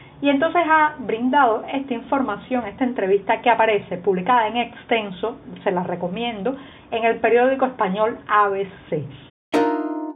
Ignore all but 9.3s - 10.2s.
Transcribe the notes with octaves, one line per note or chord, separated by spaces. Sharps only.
D4 D#4 F4 A#4 D#5 E5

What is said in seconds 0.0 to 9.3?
y entonces ha brindado esta información, esta entrevista que aparece publicada en extenso, se la recomiendo, en el periódico español ABC.